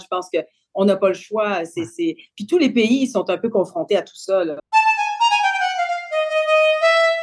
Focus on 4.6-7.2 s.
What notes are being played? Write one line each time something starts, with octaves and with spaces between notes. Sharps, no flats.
A5
A5
G#5
A#5
G#5
G5
G5
F#5
F5
F5
D#5
D#5
D#5
E5